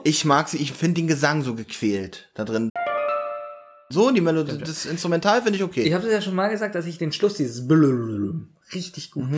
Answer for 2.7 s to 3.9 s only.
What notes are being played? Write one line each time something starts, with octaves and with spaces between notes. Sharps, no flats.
F5
D5
D#6
E6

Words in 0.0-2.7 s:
Ich mag sie, ich finde den Gesang so gequält da drin.